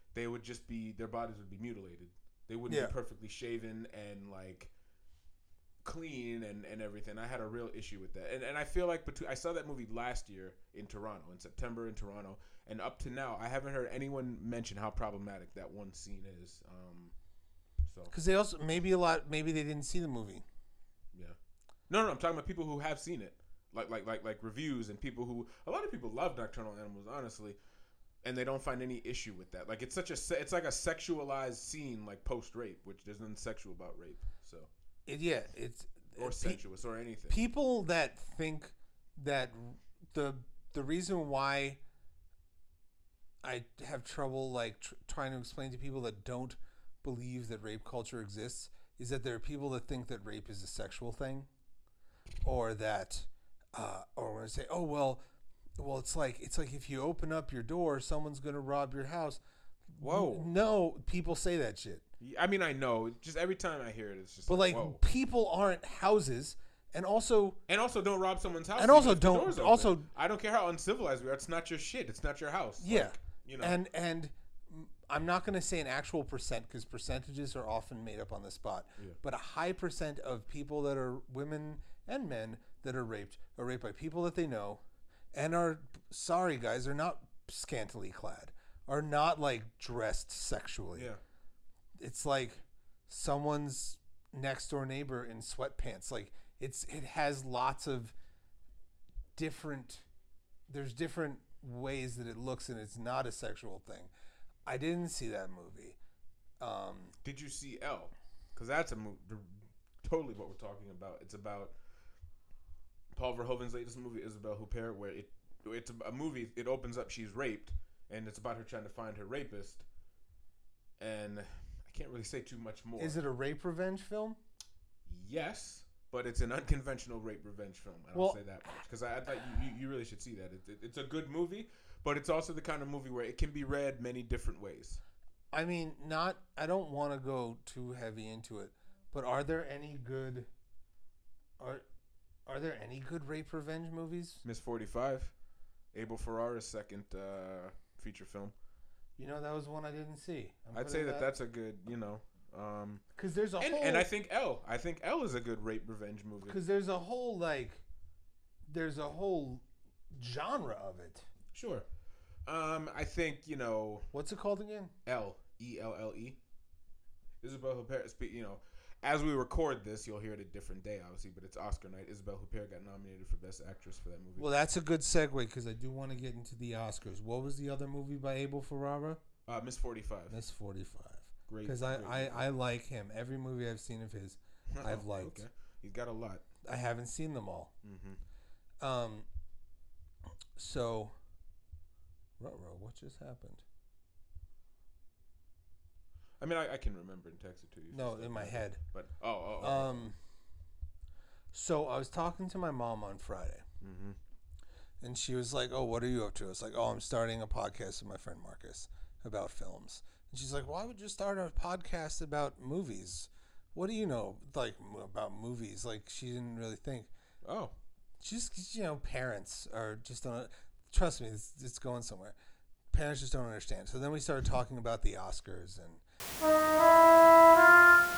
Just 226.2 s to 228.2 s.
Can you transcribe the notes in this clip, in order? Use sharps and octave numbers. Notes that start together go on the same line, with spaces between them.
D#4
E4
F4